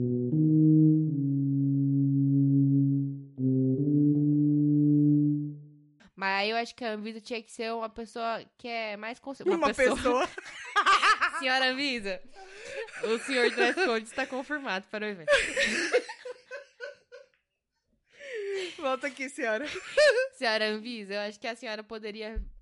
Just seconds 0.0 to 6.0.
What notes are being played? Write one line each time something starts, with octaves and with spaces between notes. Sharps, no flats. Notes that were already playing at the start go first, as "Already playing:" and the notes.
Already playing: B2
D#3
C#3
C3
D3
D3